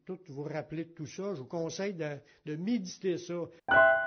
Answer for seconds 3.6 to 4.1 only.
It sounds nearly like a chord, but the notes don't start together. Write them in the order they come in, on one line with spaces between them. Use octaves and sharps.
G5 F#6 E5 C6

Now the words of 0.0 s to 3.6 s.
vous rappeler de tout ça. Je vous conseille de, méditer ça.